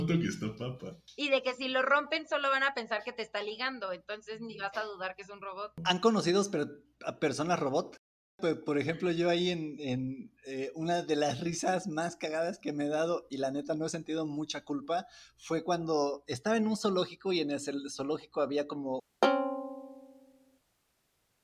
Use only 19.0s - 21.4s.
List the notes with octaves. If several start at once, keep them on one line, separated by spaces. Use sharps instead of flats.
C4 C#4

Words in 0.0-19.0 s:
talk está papa. Y de que si lo rompen solo van a pensar que te está ligando, entonces ni vas a dudar que es un robot. ¿Han conocido personas robot? Por, por ejemplo, yo ahí en, en, eh, una de las risas más cagadas que me he dado, y la neta no he sentido mucha culpa, fue cuando estaba en un zoológico y en el zoológico había como